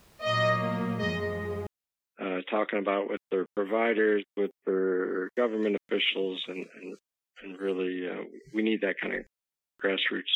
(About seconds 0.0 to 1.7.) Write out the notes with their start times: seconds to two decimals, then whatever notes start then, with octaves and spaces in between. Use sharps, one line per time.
0.22 A#2 F#3 A#3 D#5
0.99 F#2 F3 G#3 D#5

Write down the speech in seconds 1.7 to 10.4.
uh, talking about with their providers, with their government officials, and and, and really, uh, we need that kind of grassroots